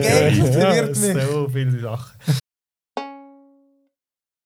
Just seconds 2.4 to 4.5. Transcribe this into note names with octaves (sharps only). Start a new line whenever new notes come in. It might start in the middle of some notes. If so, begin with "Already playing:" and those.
C#4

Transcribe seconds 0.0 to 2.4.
viele Games. ja, so viele Sachen.